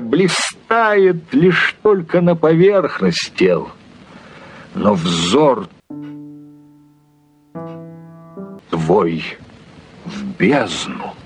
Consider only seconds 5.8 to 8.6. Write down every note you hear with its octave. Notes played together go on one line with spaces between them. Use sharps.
D3
E3
G3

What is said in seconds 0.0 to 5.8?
блистает Лишь только на поверхность тел, Но взор